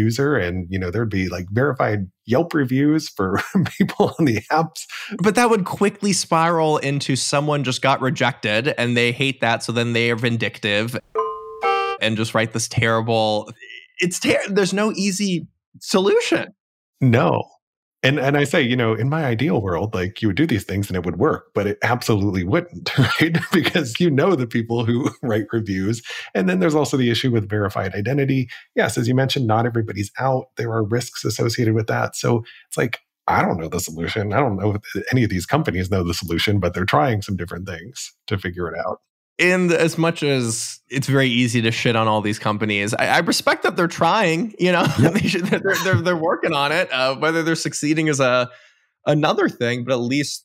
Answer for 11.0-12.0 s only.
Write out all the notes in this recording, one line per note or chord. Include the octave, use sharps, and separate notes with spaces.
A4 C6
G4 A#4 G5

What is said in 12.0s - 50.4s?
and just write this terrible. It's ter- there's no easy solution. No, and and I say, you know, in my ideal world, like you would do these things and it would work, but it absolutely wouldn't, right? because you know the people who write reviews. And then there's also the issue with verified identity. Yes, as you mentioned, not everybody's out. There are risks associated with that. So it's like, I don't know the solution. I don't know if any of these companies know the solution, but they're trying some different things to figure it out and as much as it's very easy to shit on all these companies, I, I respect that they're trying. You know, yep. they should, they're, they're, they're working on it. Uh, whether they're succeeding is a another thing, but at least